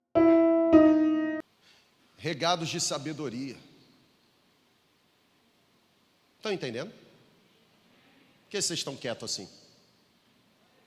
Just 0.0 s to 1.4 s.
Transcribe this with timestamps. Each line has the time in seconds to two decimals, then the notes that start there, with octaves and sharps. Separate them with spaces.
0.15 E4
0.73 D#4